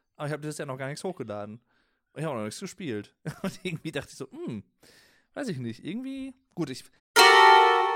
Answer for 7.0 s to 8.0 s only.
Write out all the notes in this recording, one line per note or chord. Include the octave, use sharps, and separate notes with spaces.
F#4 G4 A4 A#4